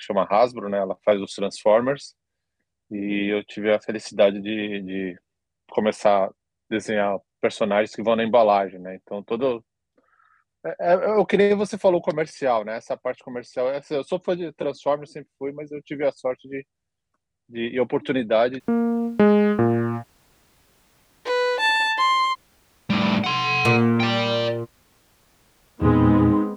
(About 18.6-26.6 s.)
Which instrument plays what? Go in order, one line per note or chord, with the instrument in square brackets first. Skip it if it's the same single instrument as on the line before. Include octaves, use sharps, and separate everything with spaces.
[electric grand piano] A#3
G#3
A#2
[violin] B4
A5
C6
[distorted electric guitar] A2 G3
F#5 C6
[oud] A#2
[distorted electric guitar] D5 G5
[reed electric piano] E2 A#2 [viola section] G#3 B3 C4 [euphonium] D#4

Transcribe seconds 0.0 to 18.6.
chama Hasbro, né? Ela faz os Transformers e eu tive a felicidade de, de começar a desenhar personagens que vão na embalagem, né? Então todo é, é, eu queria você falou comercial, né? Essa parte comercial, essa, eu sou fã de Transformers, sempre fui, mas eu tive a sorte de, de e oportunidade